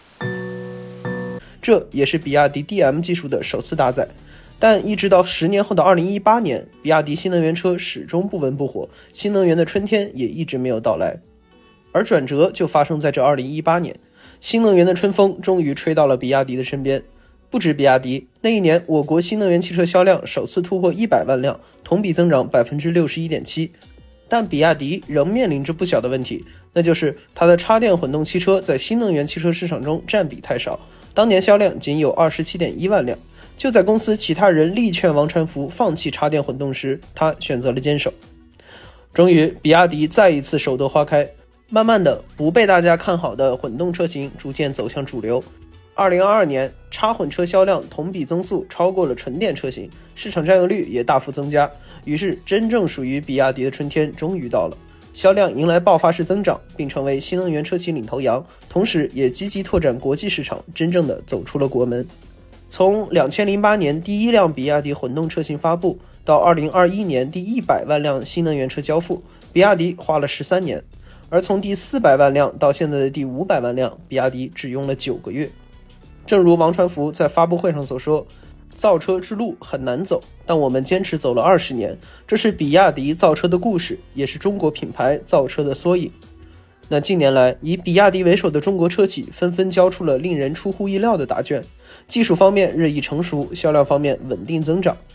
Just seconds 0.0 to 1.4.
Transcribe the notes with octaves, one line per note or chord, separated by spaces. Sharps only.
B2 F#3 B3 A6
B2 F#3 B3 A6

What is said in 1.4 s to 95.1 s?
这也是比亚迪 DM 技术的首次搭载。但一直到十年后的二零一八年，比亚迪新能源车始终不温不火，新能源的春天也一直没有到来。而转折就发生在这二零一八年，新能源的春风终于吹到了比亚迪的身边。不止比亚迪，那一年我国新能源汽车销量首次突破一百万辆，同比增长百分之六十一点七。但比亚迪仍面临着不小的问题，那就是它的插电混动汽车在新能源汽车市场中占比太少，当年销量仅有二十七点一万辆。就在公司其他人力劝王传福放弃插电混动时，他选择了坚守。终于，比亚迪再一次首朵花开，慢慢的，不被大家看好的混动车型逐渐走向主流。二零二二年，插混车销量同比增速超过了纯电车型，市场占有率也大幅增加。于是，真正属于比亚迪的春天终于到了，销量迎来爆发式增长，并成为新能源车企领头羊，同时也积极拓展国际市场，真正的走出了国门。从两千零八年第一辆比亚迪混动车型发布到二零二一年第一百万辆新能源车交付，比亚迪花了十三年；而从第四百万辆到现在的第五百万辆，比亚迪只用了九个月。正如王传福在发布会上所说：“造车之路很难走，但我们坚持走了二十年，这是比亚迪造车的故事，也是中国品牌造车的缩影。”那近年来，以比亚迪为首的中国车企纷纷交出了令人出乎意料的答卷，技术方面日益成熟，销量方面稳定增长。